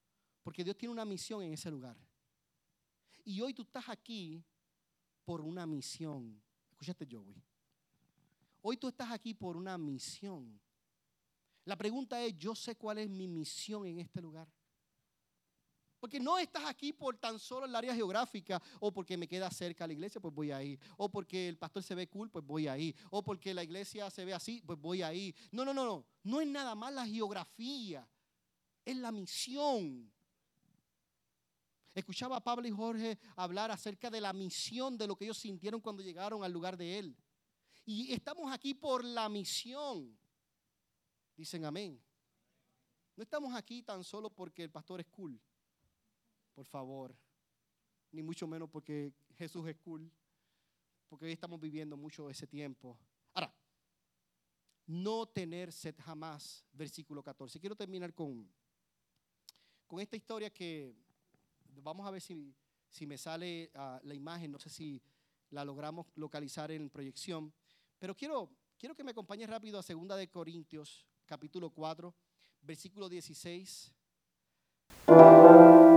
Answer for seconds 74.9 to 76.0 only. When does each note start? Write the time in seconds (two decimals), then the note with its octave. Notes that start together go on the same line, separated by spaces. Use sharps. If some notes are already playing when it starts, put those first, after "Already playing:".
75.08 E3 D4 F4
75.19 E4 G4
75.42 F3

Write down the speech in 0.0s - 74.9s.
Porque Dios tiene una misión en ese lugar. Y hoy tú estás aquí por una misión. Escuchaste, Joey. Hoy tú estás aquí por una misión. La pregunta es, yo sé cuál es mi misión en este lugar. Porque no estás aquí por tan solo el área geográfica o porque me queda cerca la iglesia, pues voy ahí. O porque el pastor se ve cool, pues voy ahí. O porque la iglesia se ve así, pues voy ahí. No, no, no, no. No es nada más la geografía. Es la misión. Escuchaba a Pablo y Jorge hablar acerca de la misión de lo que ellos sintieron cuando llegaron al lugar de Él. Y estamos aquí por la misión. Dicen amén. No estamos aquí tan solo porque el pastor es cool por favor. ni mucho menos porque Jesús es cool, porque hoy estamos viviendo mucho ese tiempo. Ahora, no tener sed jamás, versículo 14. Quiero terminar con, con esta historia que vamos a ver si, si me sale ah, la imagen, no sé si la logramos localizar en proyección, pero quiero, quiero que me acompañe rápido a 2 de Corintios, capítulo 4, versículo 16.